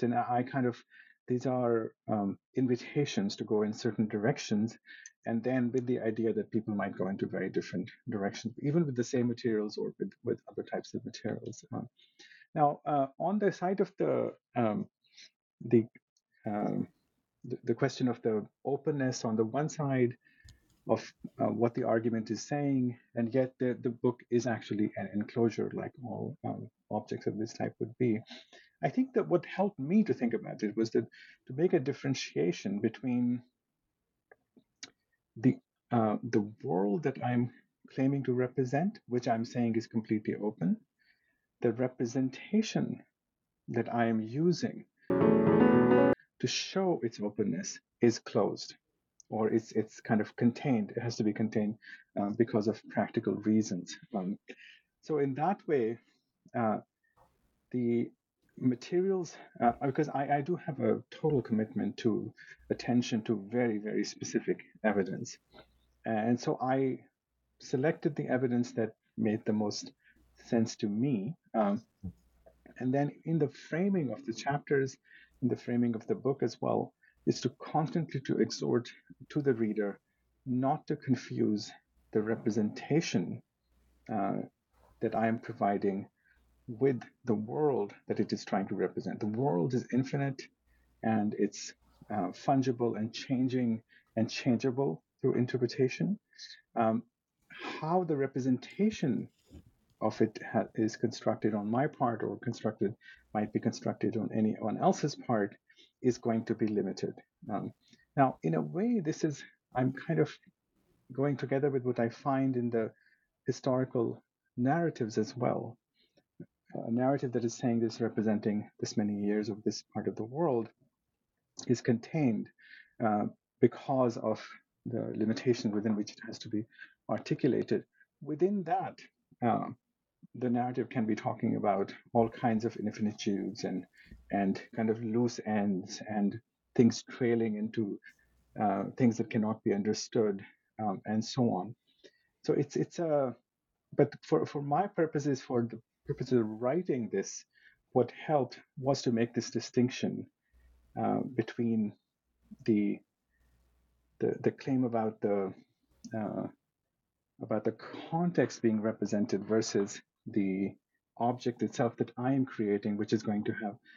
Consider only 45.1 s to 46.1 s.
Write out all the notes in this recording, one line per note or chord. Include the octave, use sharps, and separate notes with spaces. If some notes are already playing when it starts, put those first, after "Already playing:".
Already playing: E2 B2 F#3 C#4
E2 A3
E2
A3
B3
B2
B3
C#4